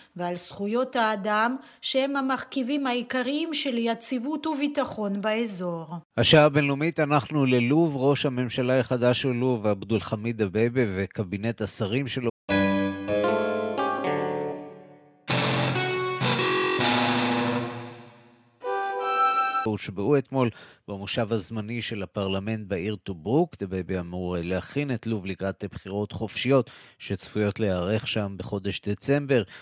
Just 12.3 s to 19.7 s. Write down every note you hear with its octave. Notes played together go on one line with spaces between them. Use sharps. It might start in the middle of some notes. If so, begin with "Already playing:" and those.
G2 B4 G#5
G#2
A3 F4
C#4 G4
D3 F#3
F2 A2 C3 C#4 A4 D5
F#4
C3 F#3 A#3 B4
F#4 G#4
A#2 B3 F4 D#5 G#5
G4 B4
G5 E6